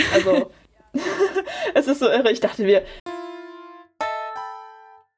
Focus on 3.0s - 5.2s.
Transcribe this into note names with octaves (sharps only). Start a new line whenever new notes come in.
E4 F4
A4 D#5 E5 A6
G5 B5